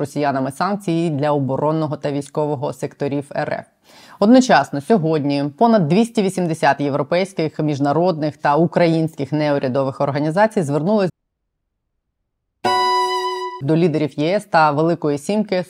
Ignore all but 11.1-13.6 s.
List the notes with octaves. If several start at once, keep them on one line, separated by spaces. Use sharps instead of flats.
F#4 F#5 B5